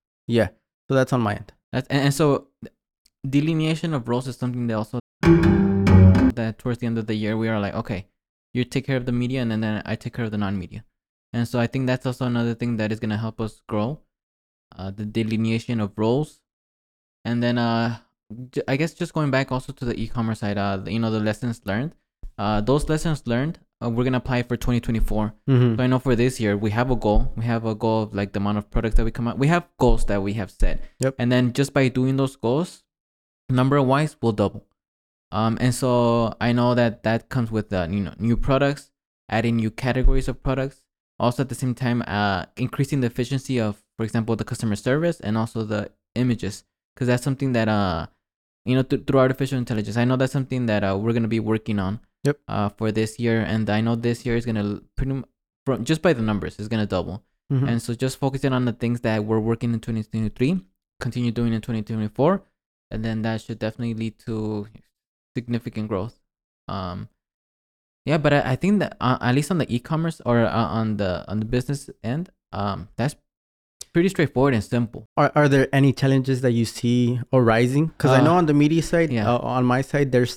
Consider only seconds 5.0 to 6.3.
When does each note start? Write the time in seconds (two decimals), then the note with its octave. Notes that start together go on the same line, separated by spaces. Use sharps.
5.23 D3 E3
5.43 G2
5.87 F#2 D4
6.15 A#3 C4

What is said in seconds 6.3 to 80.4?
that towards the end of the year we are like, okay, you take care of the media and then, then I take care of the non-media. And so I think that's also another thing that is gonna help us grow, uh, the delineation of roles, and then uh, I guess just going back also to the e-commerce side, uh, you know, the lessons learned, uh, those lessons learned, uh, we're gonna apply for 2024. Mm-hmm. So I know for this year we have a goal. We have a goal of like the amount of products that we come out. We have goals that we have set. Yep. And then just by doing those goals, number wise we'll double. Um, and so I know that that comes with uh, you know new products, adding new categories of products. Also at the same time, uh, increasing the efficiency of, for example, the customer service and also the images, because that's something that uh, you know, th- through artificial intelligence, I know that's something that uh, we're gonna be working on. Yep. Uh, for this year, and I know this year is gonna pretty m- from just by the numbers is gonna double. Mhm. And so just focusing on the things that we're working in 2023, continue doing in 2024, and then that should definitely lead to significant growth. Um, yeah, but I, I think that uh, at least on the e-commerce or uh, on the on the business end, um, that's pretty straightforward and simple. Are, are there any challenges that you see arising? Because I Uh, know on the media side, yeah. uh, on my side, there's